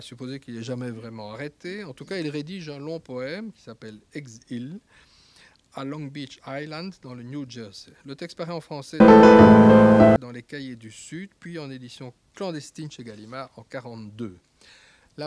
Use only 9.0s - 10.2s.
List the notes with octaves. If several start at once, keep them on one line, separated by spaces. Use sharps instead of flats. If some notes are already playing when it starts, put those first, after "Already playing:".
Already playing: A1 A2 E3 G#3 B4 C5
A4
B4
A1 A2 E3 G#3 B4
C5
A2 E5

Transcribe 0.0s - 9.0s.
supposer qu'il n'est jamais vraiment arrêté. En tout cas, il rédige un long poème qui s'appelle Exil à Long Beach Island, dans le New Jersey. Le texte paraît en français